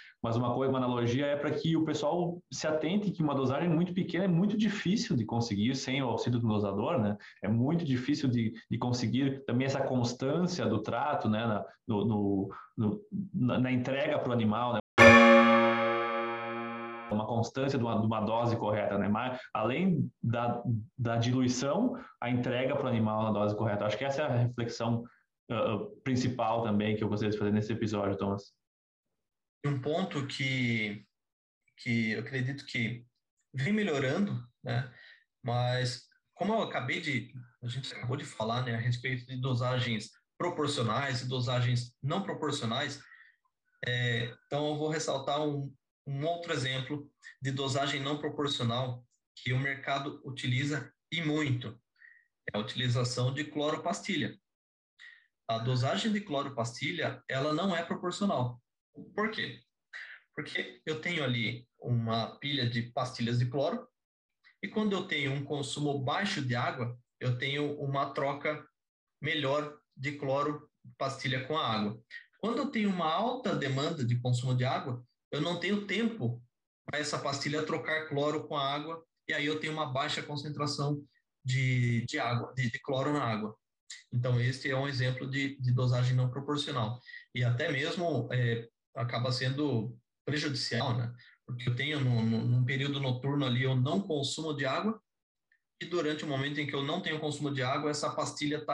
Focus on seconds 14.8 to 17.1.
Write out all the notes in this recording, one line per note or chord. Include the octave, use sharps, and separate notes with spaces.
A#2 A#3 C#5 A6 D7